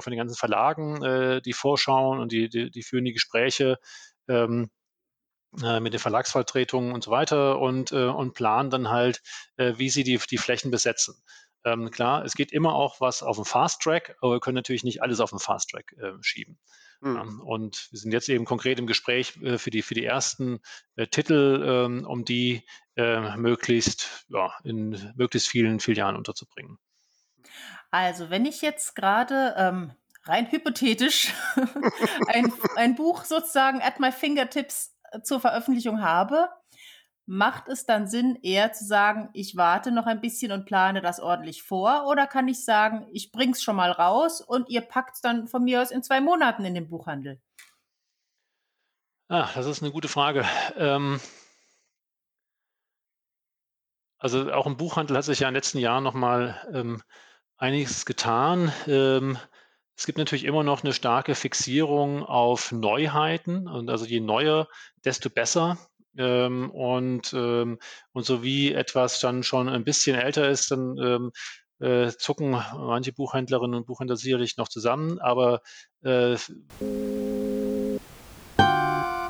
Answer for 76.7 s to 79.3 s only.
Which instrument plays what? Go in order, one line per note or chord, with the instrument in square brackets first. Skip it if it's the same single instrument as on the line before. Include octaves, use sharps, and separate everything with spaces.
[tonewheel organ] G#3 C4
[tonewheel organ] D3 F#4 [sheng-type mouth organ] F4 F#5 D6 [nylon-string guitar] G5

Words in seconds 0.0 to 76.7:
von den ganzen Verlagen äh, die Vorschauen und die, die, die führen die Gespräche ähm, äh, mit den Verlagsvertretungen und so weiter und, äh, und planen dann halt, äh, wie sie die, die Flächen besetzen. Ähm, klar, es geht immer auch was auf dem Fast Track, aber wir können natürlich nicht alles auf dem Fast Track äh, schieben. Mhm. Und wir sind jetzt eben konkret im Gespräch äh, für die für die ersten äh, Titel, ähm, um die äh, möglichst ja, in möglichst vielen Filialen unterzubringen. Also wenn ich jetzt gerade ähm, rein hypothetisch ein, ein Buch sozusagen at my fingertips zur Veröffentlichung habe, Macht es dann Sinn, eher zu sagen, ich warte noch ein bisschen und plane das ordentlich vor? Oder kann ich sagen, ich bring's schon mal raus und ihr packt's dann von mir aus in zwei Monaten in den Buchhandel? Ah, das ist eine gute Frage. Ähm also auch im Buchhandel hat sich ja in den letzten Jahren nochmal ähm, einiges getan. Ähm, es gibt natürlich immer noch eine starke Fixierung auf Neuheiten und also je neuer, desto besser. Ähm, und, ähm, und so wie etwas dann schon ein bisschen älter ist, dann ähm, äh, zucken manche Buchhändlerinnen und Buchhändler sicherlich noch zusammen, aber äh,